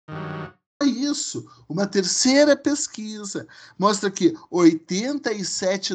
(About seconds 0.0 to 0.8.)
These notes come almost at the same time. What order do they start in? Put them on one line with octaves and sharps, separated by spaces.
D#3 G2 F#3